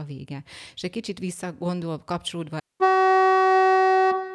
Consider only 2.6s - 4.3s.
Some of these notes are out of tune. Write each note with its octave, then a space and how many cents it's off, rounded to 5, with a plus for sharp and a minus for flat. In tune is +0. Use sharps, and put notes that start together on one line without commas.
F#4 +35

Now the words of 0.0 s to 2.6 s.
vége. És egy kicsit visszagondol, kapcsolódva